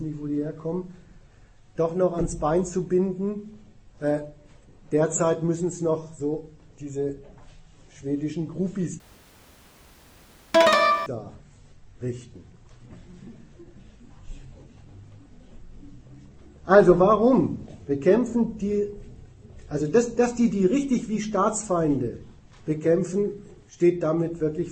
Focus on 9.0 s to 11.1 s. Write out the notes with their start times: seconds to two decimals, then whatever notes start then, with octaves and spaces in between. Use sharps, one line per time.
10.54 E4
10.60 B4
10.66 D#5
10.73 D5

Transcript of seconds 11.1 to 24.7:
da richten. Also warum bekämpfen die, also dass, dass die die richtig wie Staatsfeinde bekämpfen, steht damit wirklich